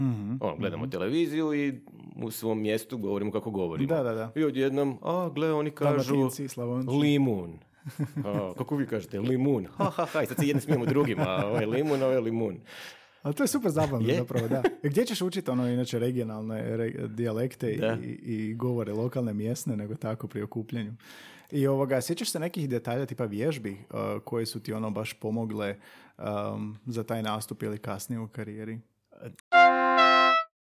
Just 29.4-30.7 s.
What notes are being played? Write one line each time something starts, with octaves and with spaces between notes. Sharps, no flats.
C4 F4 F5
E5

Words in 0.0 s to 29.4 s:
mm On, gledamo televiziju i u svom mjestu govorimo kako govorimo. Da, da, da. I odjednom, a, gle, oni kažu limun. A, kako vi kažete, limun. Ha, ha, ha, i sad se jedni smijemo drugima, ovo je limun, ovo je limun. Ali to je super zabavno zapravo, da. E, gdje ćeš učiti ono inače regionalne dijalekte i, i, govore lokalne, mjesne, nego tako pri okupljanju. I ovoga, sjećaš se nekih detalja tipa vježbi uh, koje su ti ono baš pomogle um, za taj nastup ili kasnije u karijeri?